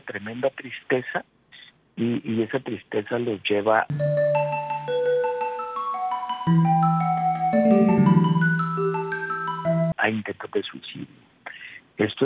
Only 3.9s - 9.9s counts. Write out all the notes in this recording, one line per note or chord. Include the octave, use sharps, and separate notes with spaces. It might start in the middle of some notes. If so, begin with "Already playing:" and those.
Already playing: D3
D5
D5
A5
A5
A5
B4
B4
A5
A5
E6
C#6
F#5
B5
B5
E3 B5
G5
E6
F#5
F#5
F#5
A3 D5
A3
G3 G4
G3
F#3 A5
D3
E3 B5
B5
F#6
E6
G4
A5
G6
E6
B5
E3 E5